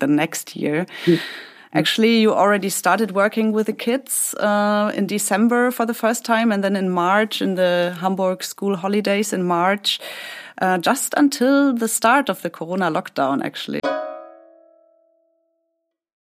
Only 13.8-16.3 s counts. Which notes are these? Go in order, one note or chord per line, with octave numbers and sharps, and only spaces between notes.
E4 C#5 D#5 F#5